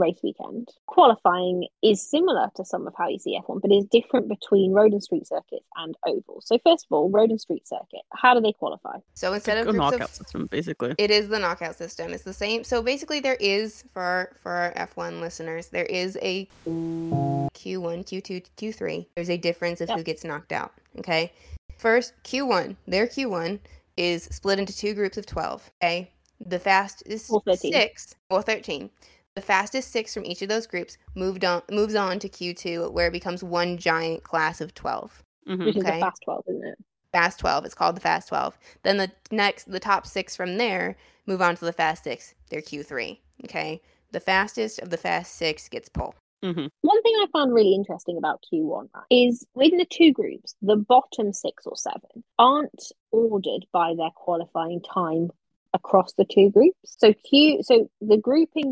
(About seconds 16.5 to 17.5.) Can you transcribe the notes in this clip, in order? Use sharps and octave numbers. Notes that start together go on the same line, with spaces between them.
E3
C#3